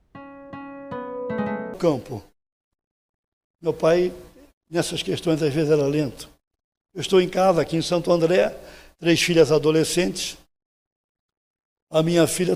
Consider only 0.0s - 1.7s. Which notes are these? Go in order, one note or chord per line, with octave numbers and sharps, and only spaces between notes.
C#4
C#4
B3
A3
G#3
A3